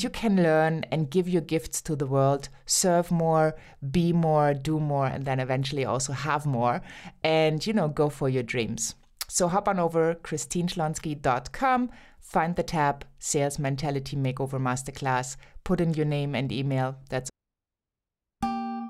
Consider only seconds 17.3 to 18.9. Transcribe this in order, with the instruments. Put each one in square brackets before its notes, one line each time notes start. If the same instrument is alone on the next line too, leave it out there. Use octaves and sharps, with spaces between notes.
[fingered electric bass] A#3 [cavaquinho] G4